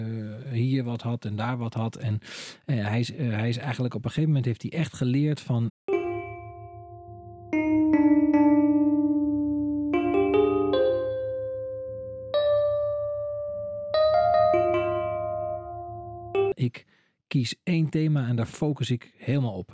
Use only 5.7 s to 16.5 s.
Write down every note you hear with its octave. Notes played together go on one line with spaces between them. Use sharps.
G4
F4
D#4
D4
D4
F4
G4
G#4
C5
D5
D#5
F5
D#5
F4
F4
G4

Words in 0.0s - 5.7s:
eh, hier wat had en daar wat had. En uh, hij, is, hij is eigenlijk op een gegeven moment heeft hij echt geleerd van